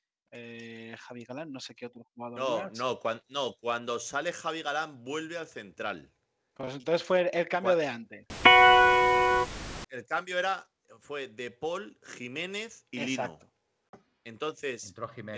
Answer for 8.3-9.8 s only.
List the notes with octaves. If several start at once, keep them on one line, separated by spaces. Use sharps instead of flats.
F#4 B4 F#5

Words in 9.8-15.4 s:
El cambio era fue de Paul, Jiménez y Exacto. Lino. Entonces, entró Jiménez.